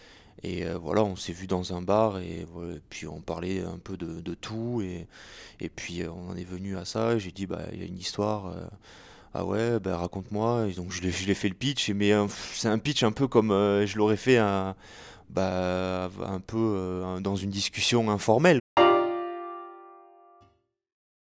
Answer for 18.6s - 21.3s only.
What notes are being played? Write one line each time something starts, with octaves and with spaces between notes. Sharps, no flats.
F4 G4 D5 D#5 F5 A#5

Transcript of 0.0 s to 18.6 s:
Et voilà, on s'est vu dans un bar et, puis on parlait un peu de, tout. Et, puis on en est venu à ça. J'ai dit, bah, il y a une histoire. ah ouais, bah, raconte-moi. Et donc je lui ai fait le pitch. Mais c'est un pitch un peu comme je l'aurais fait un, bah, un peu dans une discussion informelle.